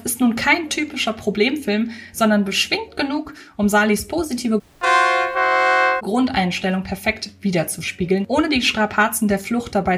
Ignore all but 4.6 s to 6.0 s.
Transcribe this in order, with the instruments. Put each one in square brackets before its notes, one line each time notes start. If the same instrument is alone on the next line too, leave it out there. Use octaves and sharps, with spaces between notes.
[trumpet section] F4 F#4 C5
E4 F#4 C5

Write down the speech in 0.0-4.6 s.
ist nun kein typischer Problemfilm, sondern beschwingt genug, um Salis positive